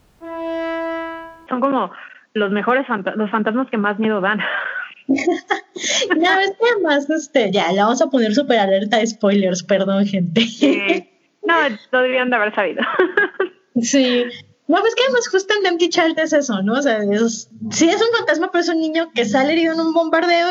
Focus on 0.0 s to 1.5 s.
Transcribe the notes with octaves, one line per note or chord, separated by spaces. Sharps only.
E4